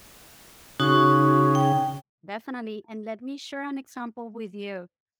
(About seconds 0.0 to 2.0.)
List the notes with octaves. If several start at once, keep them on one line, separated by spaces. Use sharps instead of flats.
C#3 D#4 F#4 C#6
G5